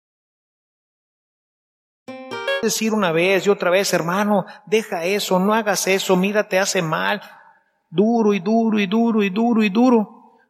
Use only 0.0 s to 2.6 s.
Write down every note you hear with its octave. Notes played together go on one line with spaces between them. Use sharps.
C4
G4 A#4
C#5